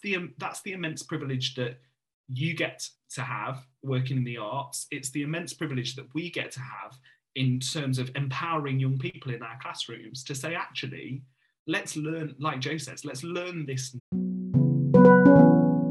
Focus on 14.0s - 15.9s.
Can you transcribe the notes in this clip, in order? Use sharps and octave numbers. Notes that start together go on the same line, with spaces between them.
F#3 B3
C#3 E3 B3
F#3 B3 B4
B4
C#4
E3 B3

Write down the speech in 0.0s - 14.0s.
the um, that's the immense privilege that you get to have working in the arts. It's the immense privilege that we get to have in terms of empowering young people in our classrooms to say, actually, let's learn, like Jo says, let's learn this